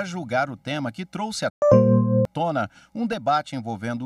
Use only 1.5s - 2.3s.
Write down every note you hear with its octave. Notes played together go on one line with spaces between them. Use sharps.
D5
A#2 G3 A#3 C5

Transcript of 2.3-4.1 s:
tona um debate envolvendo